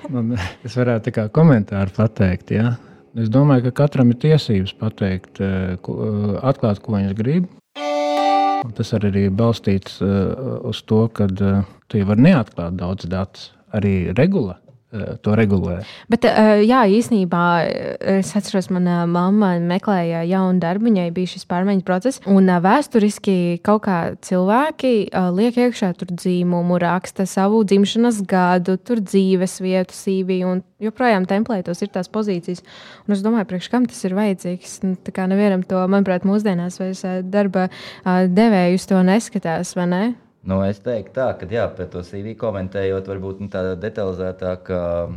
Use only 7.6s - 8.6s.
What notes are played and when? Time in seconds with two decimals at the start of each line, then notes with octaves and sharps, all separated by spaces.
7.75 D4 F#5
8.17 G4